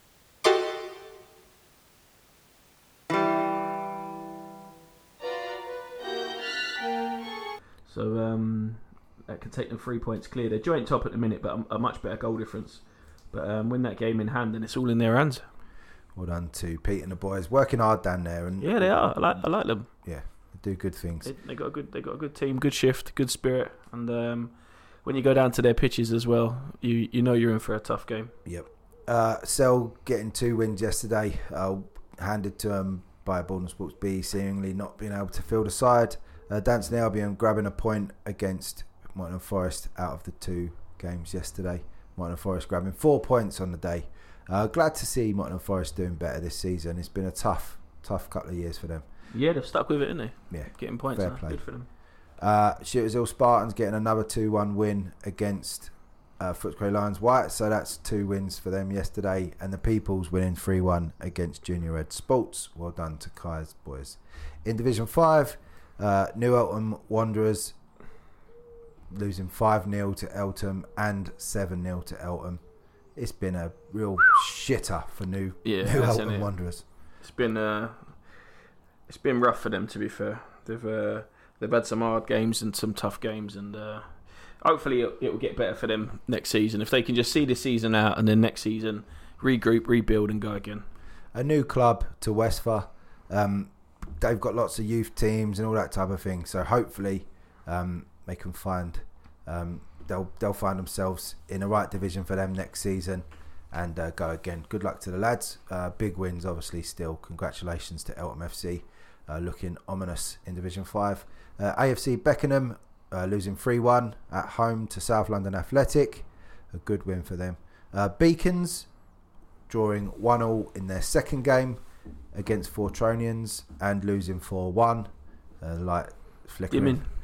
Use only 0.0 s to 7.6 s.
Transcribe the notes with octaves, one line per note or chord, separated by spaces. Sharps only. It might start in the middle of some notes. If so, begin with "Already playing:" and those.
F#4 G4 A4 D#5 C6 D6
E3 G3
F4 F#4 B4 D5 A#5
B4
A#3 E4 F#4 G4 G6 A#6
F6 F#6 A6 B6
A#3 G5
G#4 A4 C#6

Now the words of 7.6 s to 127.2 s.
So um, that could take them three points clear. They're joint top at the minute, but a, a much better goal difference. But um, win that game in hand, and it's all in their hands. Well done to Pete and the boys, working hard down there, and Yeah, they are. I like, I like them. Yeah, they do good things. They, they got a good. They got a good team, good shift, good spirit, and um, when you go down to their pitches as well, you you know you're in for a tough game. Yep. Uh, Cell getting two wins yesterday, uh, handed to them by Borden Sports B, seemingly not being able to field a side. Uh, Danson Albion grabbing a point against Nottingham Forest out of the two games yesterday. Nottingham Forest grabbing four points on the day. Uh, glad to see Nottingham Forest doing better this season. It's been a tough, tough couple of years for them. Yeah, they've stuck with it, haven't they? Yeah. Getting points. Fair play. Good for them. Uh, Shooters Hill Spartans getting another 2 1 win against uh, Footscray Lions White. So that's two wins for them yesterday. And the Peoples winning 3 1 against Junior Red Sports. Well done to Kai's boys. In Division 5, uh, New Eltham Wanderers losing 5 0 to Eltham and 7 0 to Eltham. It's been a real shitter for New, Yeah, New Eltham it? Wanderers. It's been uh, it's been rough for them to be fair. They've uh, they've had some hard games and some tough games, and uh, hopefully it, it will get better for them next season if they can just see the season out and then next season regroup, rebuild, and go again. a new club to Westphal. Um, they've got lots of youth teams and all that type of thing. So hopefully um, they can find um, they'll they'll find themselves in the right division for them next season and uh, go again. Good luck to the lads. Uh, big wins, obviously. Still, congratulations to Eltham FC, uh, looking ominous in Division Five. Uh, AFC Beckenham uh, losing three one at home to South London Athletic, a good win for them. Uh, Beacons drawing one all in their second game against Fortronians and losing four one. Light flickering. Dimming.